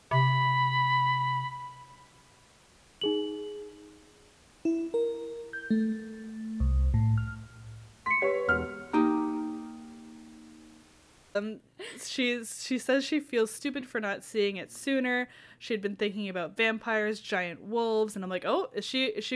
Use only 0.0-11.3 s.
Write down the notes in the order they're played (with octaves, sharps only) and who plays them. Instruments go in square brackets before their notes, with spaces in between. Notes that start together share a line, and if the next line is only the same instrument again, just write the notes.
[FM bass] C3 [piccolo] B5
[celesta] D#4 G#4 F#7
[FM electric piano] E4
A#4
G6
A3
C2
A2
F6
[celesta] C6 C#7 [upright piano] B6
[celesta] G4 B4 [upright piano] C#5
[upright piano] E1 F6
[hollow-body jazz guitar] A#3 D#4 G4 A#5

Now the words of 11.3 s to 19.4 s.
Um she's she says she feels stupid for not seeing it sooner. She'd been thinking about vampires, giant wolves, and I'm like, "Oh, is she is she